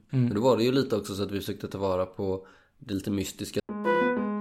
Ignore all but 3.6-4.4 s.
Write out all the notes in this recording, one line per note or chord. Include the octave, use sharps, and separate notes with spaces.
G#3
F3 B4
B3
G#3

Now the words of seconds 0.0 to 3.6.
Mm. Men då var det ju lite också så att vi försökte ta vara på det lite mystiska.